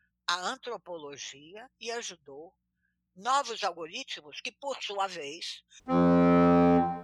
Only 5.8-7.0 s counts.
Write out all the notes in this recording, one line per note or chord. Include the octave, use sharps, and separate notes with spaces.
F2 C4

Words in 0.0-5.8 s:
a antropologia e ajudou novos algoritmos que, por sua vez,